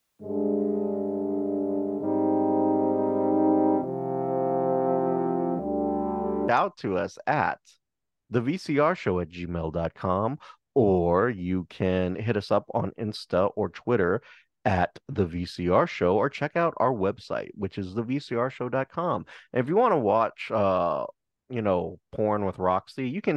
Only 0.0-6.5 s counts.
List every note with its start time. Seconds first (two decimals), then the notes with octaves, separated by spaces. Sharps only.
0.21 G2 D3 G#3
1.99 G#2 G3 C4 D#4
3.78 C2 C3 F3
5.55 D2 D3 G3